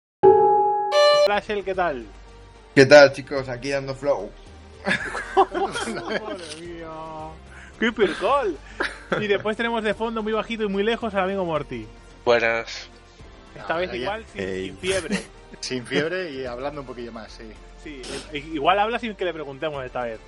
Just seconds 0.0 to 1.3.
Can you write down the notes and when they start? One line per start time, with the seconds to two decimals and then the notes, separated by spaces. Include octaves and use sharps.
0.23 G4 A4 G#5
0.92 D5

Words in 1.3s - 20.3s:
Lashel, ¿qué tal? ¿Qué tal, chicos? Aquí dando flow. Madre mía. ¡Qué percol! Y después tenemos de fondo, muy bajito y muy lejos, al amigo Morty. Buenas. Esta Ah, vez ya. igual sin, fiebre. Sin fiebre y hablando un poquillo más, sí. Sí, i- igual habla sin que le preguntemos esta vez.